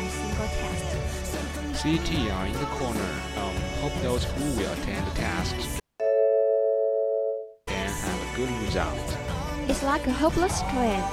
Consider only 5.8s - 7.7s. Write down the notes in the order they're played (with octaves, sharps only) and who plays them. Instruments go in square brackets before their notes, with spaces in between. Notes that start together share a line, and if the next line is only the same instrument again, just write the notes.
[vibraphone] A4 C#5 E5